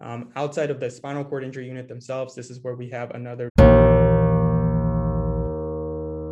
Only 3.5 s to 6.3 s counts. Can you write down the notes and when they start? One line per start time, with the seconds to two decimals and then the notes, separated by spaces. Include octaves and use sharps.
3.58 A#1 D#2 E3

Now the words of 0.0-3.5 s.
Um, outside of the spinal cord injury unit themselves, this is where we have another